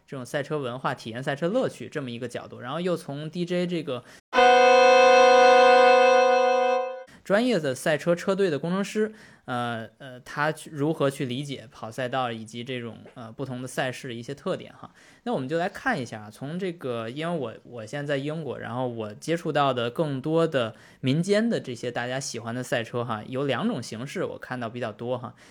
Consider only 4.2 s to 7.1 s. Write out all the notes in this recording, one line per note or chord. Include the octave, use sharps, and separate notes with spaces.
B3 C5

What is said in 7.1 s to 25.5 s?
专业的赛车车队的工程师，呃呃，他如何去理解跑赛道以及这种呃不同的赛事的一些特点哈。那我们就来看一下，从这个，因为我我现在在英国，然后我接触到的更多的民间的这些大家喜欢的赛车哈，有两种形式我看到比较多哈，